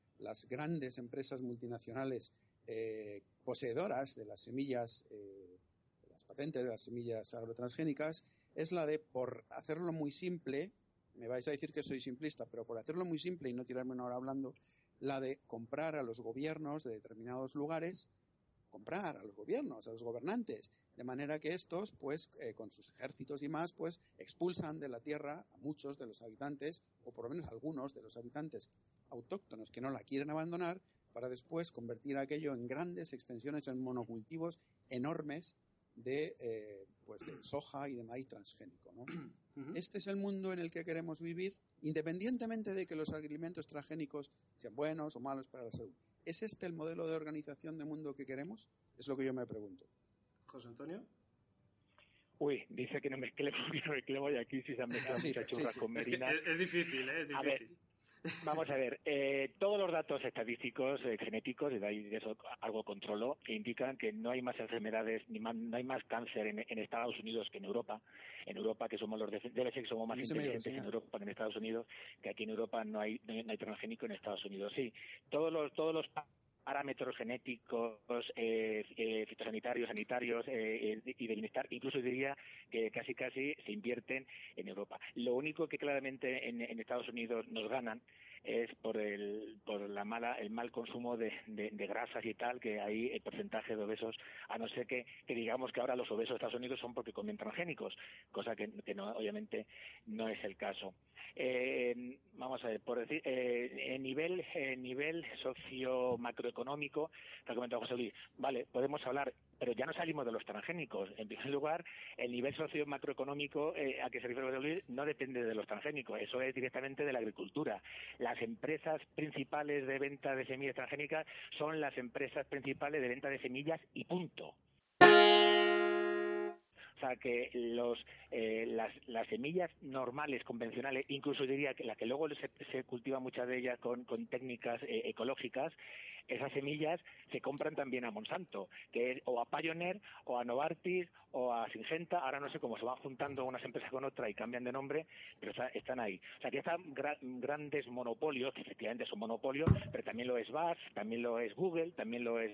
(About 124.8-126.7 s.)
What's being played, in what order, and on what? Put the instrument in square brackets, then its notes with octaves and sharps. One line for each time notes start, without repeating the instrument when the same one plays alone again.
[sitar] G#3 F4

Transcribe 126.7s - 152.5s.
O sea que los, eh, las, las semillas normales, convencionales, incluso diría que la que luego se, se cultiva muchas de ellas con, con técnicas eh, ecológicas, esas semillas se compran también a Monsanto, que es o a Pioneer, o a Novartis, o a Syngenta, ahora no sé cómo se van juntando unas empresas con otras y cambian de nombre, pero está- están ahí. O sea que están gra- grandes monopolios, que efectivamente son monopolios, pero también lo es BAS, también lo es Google, también lo es